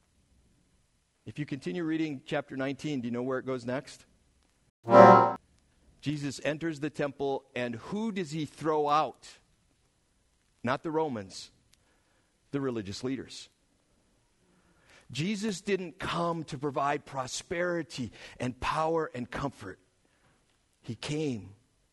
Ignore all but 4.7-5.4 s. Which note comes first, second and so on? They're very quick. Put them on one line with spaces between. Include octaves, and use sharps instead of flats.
A#2 G3 C4 F#3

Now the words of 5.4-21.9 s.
Jesus enters the temple, and who does he throw out? Not the Romans, the religious leaders. Jesus didn't come to provide prosperity and power and comfort. He came